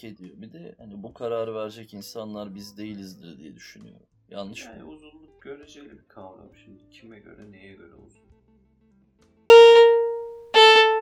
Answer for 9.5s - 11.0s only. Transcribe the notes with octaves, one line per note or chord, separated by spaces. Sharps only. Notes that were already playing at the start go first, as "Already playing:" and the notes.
Already playing: A#4
A4